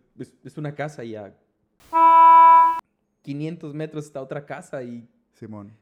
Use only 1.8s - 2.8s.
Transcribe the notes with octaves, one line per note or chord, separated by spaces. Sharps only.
E4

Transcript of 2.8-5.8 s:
500 metros está otra casa y Simón.